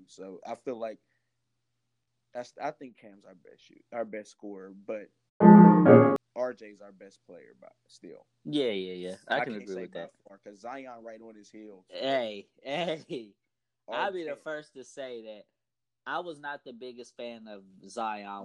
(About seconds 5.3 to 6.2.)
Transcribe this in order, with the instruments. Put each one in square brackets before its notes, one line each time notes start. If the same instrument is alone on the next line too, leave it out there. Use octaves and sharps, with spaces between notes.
[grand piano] F3 [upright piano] G#3
[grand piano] F3
D#3
[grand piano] A#2 [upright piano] C#4 G#4 C#5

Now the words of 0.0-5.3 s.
So I feel like that's I think Cam's our best shoot, our best scorer, but